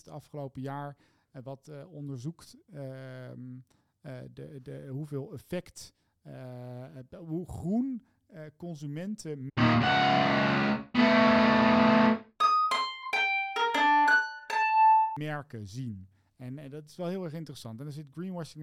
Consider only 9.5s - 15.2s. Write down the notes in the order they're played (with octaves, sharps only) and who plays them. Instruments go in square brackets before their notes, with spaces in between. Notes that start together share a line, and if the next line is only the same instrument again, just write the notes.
[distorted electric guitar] A#2 D#3
C#2 F#5
B2 A3
[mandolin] D#6
C6
G5
A#4
D4
F#6
A5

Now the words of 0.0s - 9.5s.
het afgelopen jaar, uh, wat onderzoekt... Ehm, eh, de, de, hoeveel effect, eh, hoe groen eh, consumenten